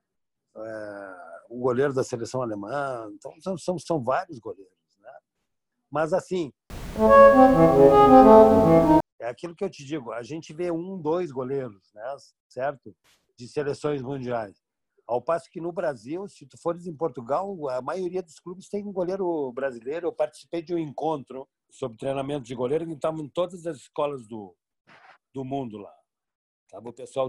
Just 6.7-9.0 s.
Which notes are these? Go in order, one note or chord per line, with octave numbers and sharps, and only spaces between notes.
A3
C#5
C4
E3
C#3
G#4
C4
A3
F#2
E3
D#4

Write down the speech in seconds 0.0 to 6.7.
É, o goleiro da seleção alemã, então são, são, são vários goleiros, né? Mas assim,